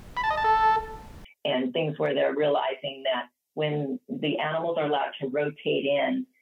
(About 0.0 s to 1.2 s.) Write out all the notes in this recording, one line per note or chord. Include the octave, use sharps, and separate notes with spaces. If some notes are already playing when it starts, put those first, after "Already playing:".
B5
A5
D#5
A5
A4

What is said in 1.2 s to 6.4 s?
and things where they're realizing that when the animals are allowed to rotate in,